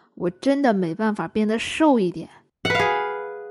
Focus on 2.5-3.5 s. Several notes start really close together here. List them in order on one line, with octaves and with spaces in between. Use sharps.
F#5 B4 F5 G#4